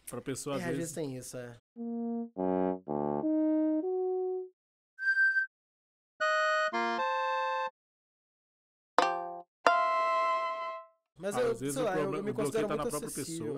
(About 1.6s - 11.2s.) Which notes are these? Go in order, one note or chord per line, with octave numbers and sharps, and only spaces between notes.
A#3
F#2
D2
D#4
F#4
G6
D#5 F#6
A#3 F4 C6
C5 A5
F3 G4
E5 F5 C6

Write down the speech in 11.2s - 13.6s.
Mas ah, eu, às vezes sei lá, problema, eu me considero tá muito acessível.